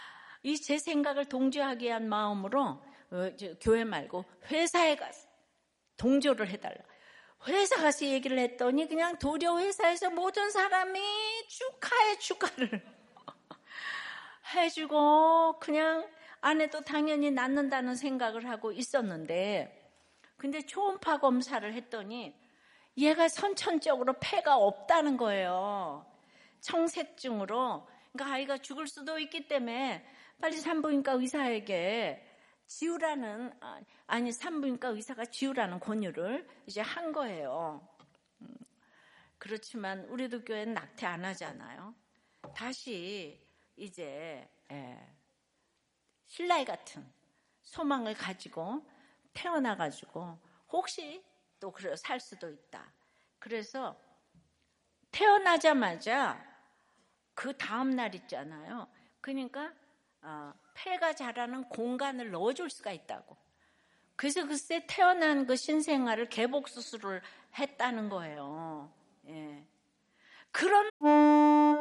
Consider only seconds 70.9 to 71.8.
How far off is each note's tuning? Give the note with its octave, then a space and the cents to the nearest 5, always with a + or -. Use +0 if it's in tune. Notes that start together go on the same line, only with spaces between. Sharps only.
D4 +25